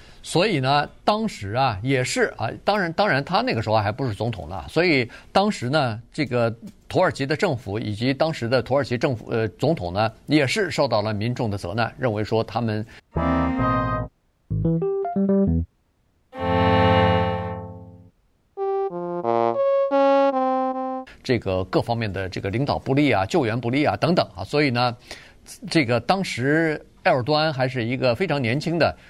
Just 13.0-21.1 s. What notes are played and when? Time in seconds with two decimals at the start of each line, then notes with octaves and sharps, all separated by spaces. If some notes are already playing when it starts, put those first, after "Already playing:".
13.16 D#2 E3 A#3 C4 D#4 E4 D5
13.59 A1 B2 C5 D#5
14.51 G#1
14.65 E3
14.82 G4
15.05 F5
15.16 G3
15.29 G3
15.47 E2
16.38 F2 G#2 A3 C4
18.58 G4
18.91 F3
19.24 A#2
19.55 C#5
19.91 C#4
20.33 C4
20.74 C4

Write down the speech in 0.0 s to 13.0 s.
所以呢，当时啊也是啊，当然当然他那个时候还不是总统呢，所以当时呢，这个土耳其的政府以及当时的土耳其政府呃总统呢，也是受到了民众的责难，认为说他们